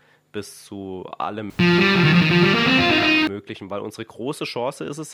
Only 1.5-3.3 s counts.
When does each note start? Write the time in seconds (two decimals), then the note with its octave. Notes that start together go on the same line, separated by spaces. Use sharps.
1.60 F3
1.78 G3
1.95 F3
2.04 D#3
2.14 F3
2.22 D#3
2.31 F3
2.43 G3
2.55 A#3
2.66 C4
2.78 F4
2.90 D#4
2.98 F4
3.02 D#4